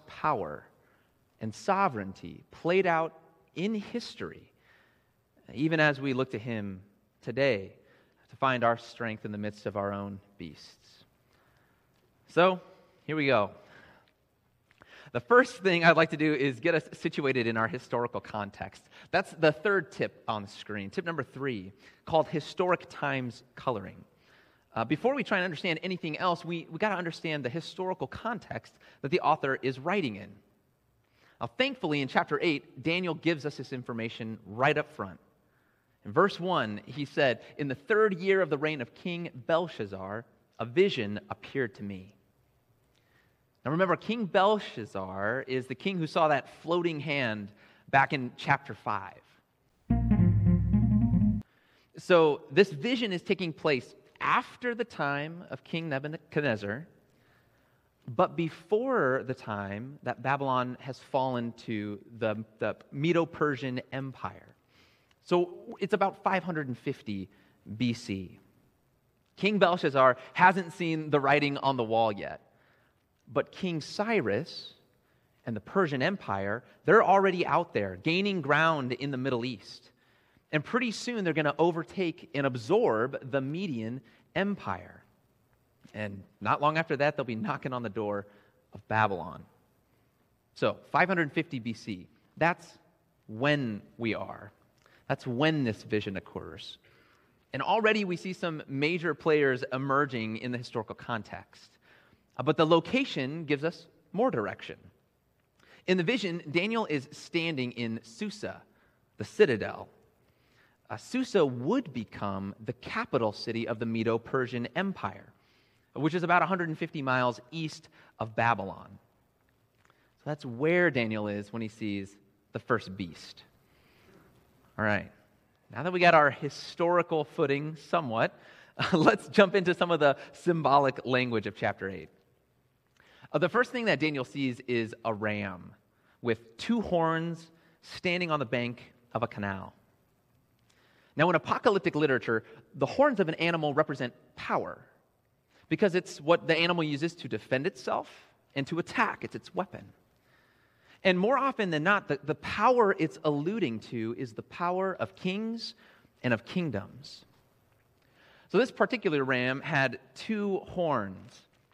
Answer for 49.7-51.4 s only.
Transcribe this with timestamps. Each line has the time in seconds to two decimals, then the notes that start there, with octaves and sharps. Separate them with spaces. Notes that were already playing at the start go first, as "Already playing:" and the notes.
49.90 A#1 A#3
50.11 G#3
50.18 G#2 F3
50.46 C2 F3
50.73 A#2 G#3
50.82 A#3
50.91 G#3
51.01 G#1 A#3
51.13 F3
51.21 G#3